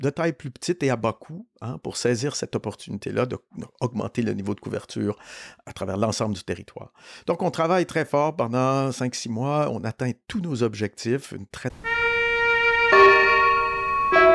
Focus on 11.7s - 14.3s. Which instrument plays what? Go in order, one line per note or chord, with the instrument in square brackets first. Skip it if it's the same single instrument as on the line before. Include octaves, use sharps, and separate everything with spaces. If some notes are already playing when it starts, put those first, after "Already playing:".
[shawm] A#4
[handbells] G4 D#5 A6 [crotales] C#6
[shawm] E4 [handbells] F#4 E5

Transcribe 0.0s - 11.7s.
taille plus petite et à bas coût, hein, pour saisir cette opportunité-là, d'augmenter le niveau de couverture à travers l'ensemble du territoire. Donc, on travaille très fort pendant 5-6 mois, on atteint tous nos objectifs, une très,